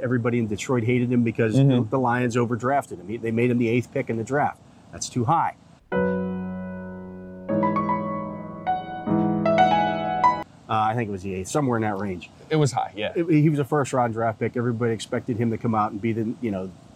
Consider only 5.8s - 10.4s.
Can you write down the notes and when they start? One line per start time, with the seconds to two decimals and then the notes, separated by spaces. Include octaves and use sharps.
5.92 F#2 F#3 B4
7.49 G#2 E3 C#5
7.63 B5
7.76 C#6
7.89 B5
8.67 F#5
9.07 G#2 E3
9.46 E5
9.58 F#5
9.71 G#5
10.24 B5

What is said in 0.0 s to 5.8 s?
Everybody in Detroit hated him because Mm-hmm. the Lions overdrafted him. He- They made him the eighth pick in the draft. That's too high.